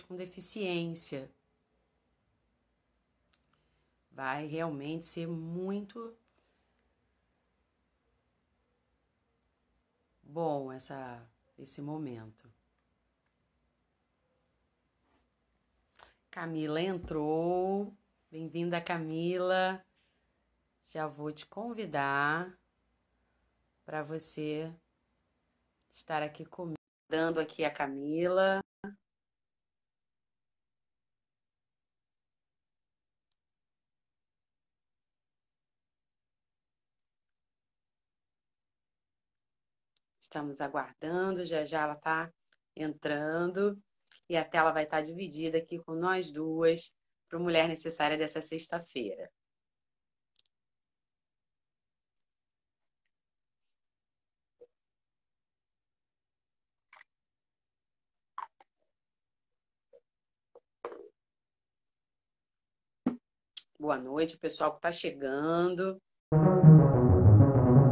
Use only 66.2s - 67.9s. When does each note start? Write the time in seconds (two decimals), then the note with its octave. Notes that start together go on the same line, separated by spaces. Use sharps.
66.32 D#3
66.42 F#3
66.63 D#3
66.78 C#3
66.94 B2
67.09 F#2
67.24 G#2
67.40 C#3
67.55 B2
67.65 B2
67.76 C#3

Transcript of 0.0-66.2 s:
com deficiência. Vai realmente ser muito bom essa, esse momento. Camila entrou. Bem-vinda, Camila. Já vou te convidar para você estar aqui comigo, dando aqui a Camila. Estamos aguardando, já já ela está entrando e a tela vai estar tá dividida aqui com nós duas para Mulher Necessária dessa sexta-feira. Boa noite, pessoal que está chegando,